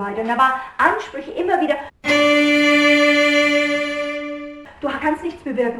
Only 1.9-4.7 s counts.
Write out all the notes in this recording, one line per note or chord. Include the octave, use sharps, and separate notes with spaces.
D4 D5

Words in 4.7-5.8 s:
du kannst nichts bewirken.